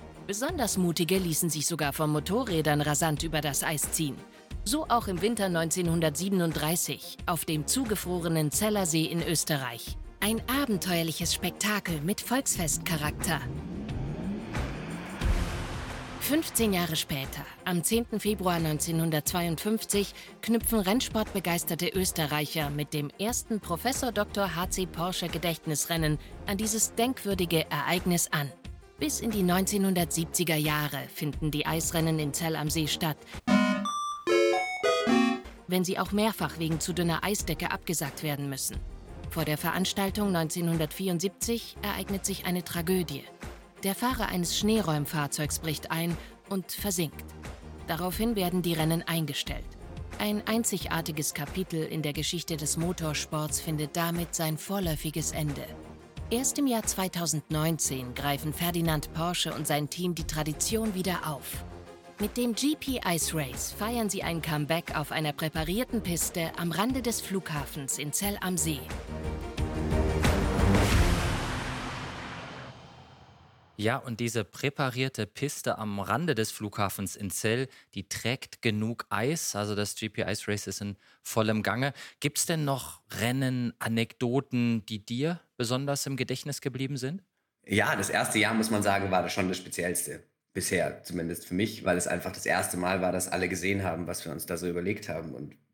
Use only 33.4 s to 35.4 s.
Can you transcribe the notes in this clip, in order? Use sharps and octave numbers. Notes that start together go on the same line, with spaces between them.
G3 G#3 B3
D6
F4 A4 C#5
F#5
G#4 B4 E5
A#3 C4 F#4